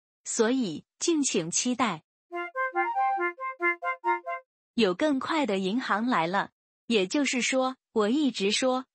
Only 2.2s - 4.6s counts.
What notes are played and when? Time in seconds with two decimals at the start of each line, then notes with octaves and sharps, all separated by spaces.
2.31 F4 F5
2.53 C5
2.74 F4 G5
2.84 A#5
2.94 C5 G5
3.17 F4
3.38 C5
3.59 F4 F5
3.81 C5 F5
4.02 F4 A#5
4.24 C5 F5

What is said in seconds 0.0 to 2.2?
所以敬请期待，